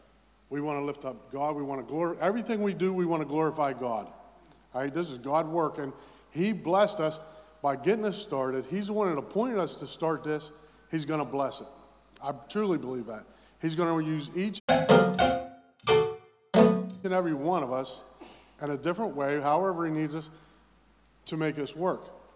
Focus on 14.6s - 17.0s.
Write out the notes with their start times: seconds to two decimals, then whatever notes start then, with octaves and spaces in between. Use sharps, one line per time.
14.69 C4 E5 F#5 G#5
14.89 D3 F3 F#3 B3 G4 A#4
15.19 C4 F4 F#5
15.87 F#4 A4 C6 D6
16.54 F#3 A3 B3